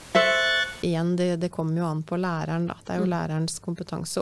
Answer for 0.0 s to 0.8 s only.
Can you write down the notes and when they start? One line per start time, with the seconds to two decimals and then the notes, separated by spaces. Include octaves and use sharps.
0.15 A4 C5 E5 C#6 F#6 A6